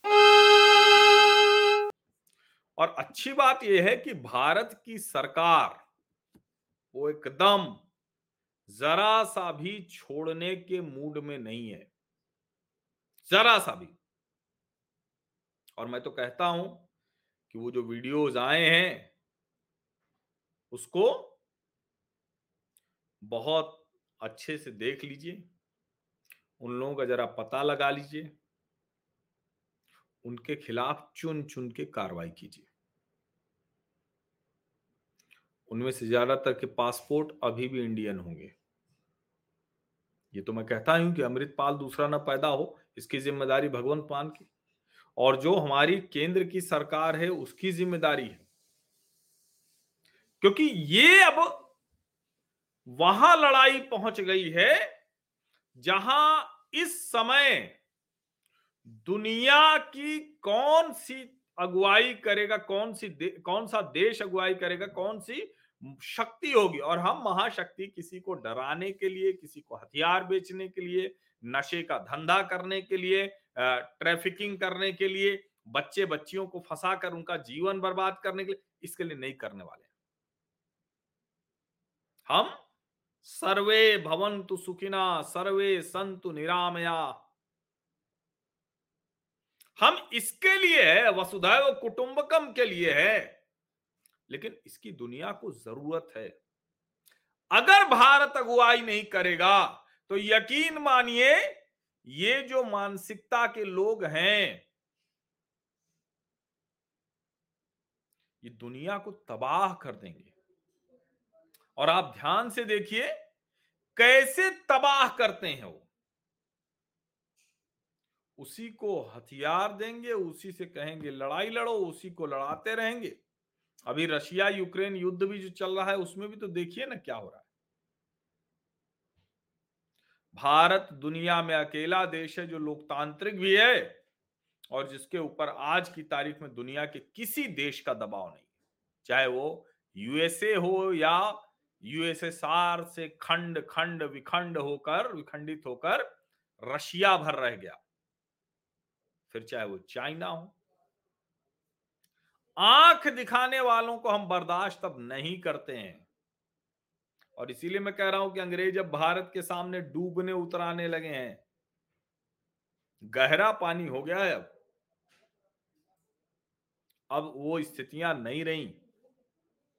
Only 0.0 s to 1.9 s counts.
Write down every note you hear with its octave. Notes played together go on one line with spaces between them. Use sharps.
G#4 E6 G6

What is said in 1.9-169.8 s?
और अच्छी बात यह है कि भारत की सरकार वो एकदम जरा सा भी छोड़ने के मूड में नहीं है। जरा सा भी। और मैं तो कहता हूँ कि वो जो वीडियोस आए हैं, उसको बहुत अच्छे से देख लीजिए। उन लोगों का जरा पता लगा लीजिए। उनके खिलाफ चुन चुन के कार्रवाई कीजिए। उनमें से ज़्यादातर के पासपोर्ट अभी भी इंडियन होंगे। ये तो मैं कहता हूँ कि अमृतपाल दूसरा ना पैदा हो, इसकी ज़िम्मेदारी भगवंत मान की। और जो हमारी केंद्र की सरकार है, उसकी ज़िम्मेदारी है। क्योंकि ये अब वहाँ लड़ाई पहुँच गई है, जहाँ इस समय दुनिया की कौन सी अगुवाई करेगा, कौन सी कौन सा देश अगुवाई करेगा, कौन सी शक्ति होगी? और हम महाशक्ति किसी को डराने के लिए, किसी को हथियार बेचने के लिए, नशे का धंधा करने के लिए ट्रैफिकिंग करने के लिए बच्चे बच्चियों को फंसा कर उनका जीवन बर्बाद करने के लिए, इसके लिए नहीं करने वाले हम सर्वे भवंतु सुखिना, सर्वे संतु निरामया। हम इसके लिए है वसुधैव कुटुंबकम के लिए है, लेकिन इसकी दुनिया को ज़रूरत है। अगर भारत अगुवाई नहीं करेगा तो यकीन मानिए, ये जो मानसिकता के लोग हैं, ये दुनिया को तबाह कर देंगे। और आप ध्यान से देखिए कैसे तबाह करते हैं वो। उसी को हथियार देंगे, उसी से कहेंगे, लड़ाई लड़ो, उसी को लड़ाते रहेंगे। अभी रशिया यूक्रेन युद्ध भी जो चल रहा है, उसमें भी तो देखिए ना क्या हो रहा है। भारत दुनिया में अकेला देश है जो लोकतांत्रिक भी है और जिसके ऊपर आज की तारीख में दुनिया के किसी देश का दबाव नहीं चाहे वो यूएसए हो या यूएसएसआर से खंड खंड विखंड होकर, विखंडित होकर रशिया भर रह गया। फिर चाहे वो चाइना हो। आँख दिखाने वालों को हम बर्दाश्त अब नहीं करते हैं। और इसीलिए मैं कह रहा हूँ कि अंग्रेज़ अब भारत के सामने डूबने, उतराने लगे हैं। गहरा पानी हो गया है अब। अब वो स्थितियाँ नहीं रही।